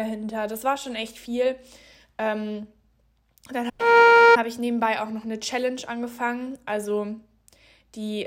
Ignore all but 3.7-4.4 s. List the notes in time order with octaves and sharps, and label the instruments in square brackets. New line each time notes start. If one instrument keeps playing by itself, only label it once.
[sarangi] A#4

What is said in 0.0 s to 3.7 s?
dahinter. Das war schon echt viel. Ähm, dann